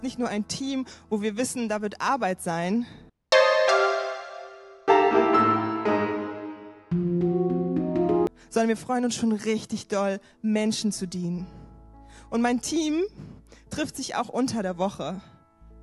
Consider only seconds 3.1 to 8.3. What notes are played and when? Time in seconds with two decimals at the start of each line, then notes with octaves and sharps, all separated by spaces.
3.32 C5 C#5 D#5 A5 C6
3.68 G4 E5 F5
4.88 G4 A4 F5 A5 A#5
5.11 A#3 E4 G4
5.33 A2 E6
5.85 G#2 G#3
6.91 F3
7.21 F#4
7.50 C4
7.76 D#4
7.96 F4
8.09 G#4